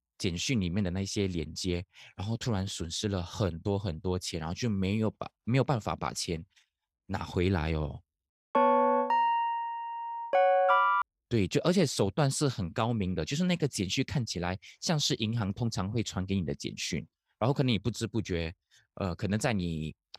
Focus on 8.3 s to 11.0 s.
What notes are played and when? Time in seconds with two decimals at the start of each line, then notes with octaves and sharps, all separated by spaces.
8.55 B3 B4 C#5 A5 C#6
9.10 A#5
10.33 C#5 F#5
10.69 B5 D6 F6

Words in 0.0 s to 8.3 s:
简讯里面的那些链接，然后突然损失了很多很多钱，然后就没有把没有办法把钱拿回来哦。